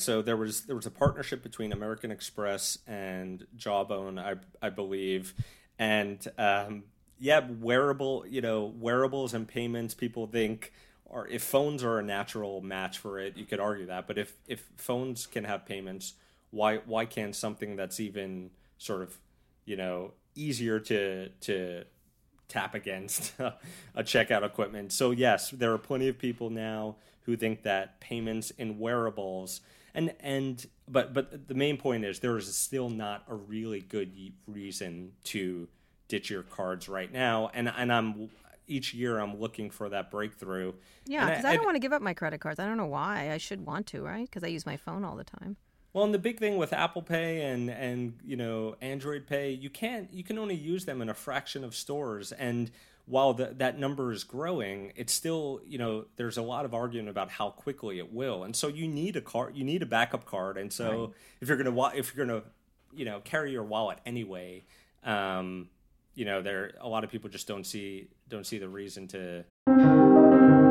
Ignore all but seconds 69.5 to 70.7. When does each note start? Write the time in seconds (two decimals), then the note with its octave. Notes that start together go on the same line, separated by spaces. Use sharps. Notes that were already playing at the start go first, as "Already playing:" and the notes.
69.67 C4
69.83 D#3
69.99 G3
70.15 D#4
70.32 C4
70.48 D#3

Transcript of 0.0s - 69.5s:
So there was there was a partnership between American Express and Jawbone, I I believe, and um, yeah, wearable you know wearables and payments. People think or if phones are a natural match for it, you could argue that. But if if phones can have payments, why why can't something that's even sort of you know easier to to tap against a checkout equipment. So yes, there are plenty of people now who think that payments in wearables and and but but the main point is there is still not a really good reason to ditch your cards right now and and I'm each year I'm looking for that breakthrough. Yeah, because I, don't want to give up my credit cards. I don't know why. I should want to, right? Because I use my phone all the time. Well, and the big thing with Apple Pay and and you know Android Pay, you can't you can only use them in a fraction of stores. And while the, that number is growing, it's still you know there's a lot of argument about how quickly it will. And so you need a card, you need a backup card. And so if you're gonna if you're gonna you know carry your wallet anyway, um, you know there a lot of people just don't see don't see the reason to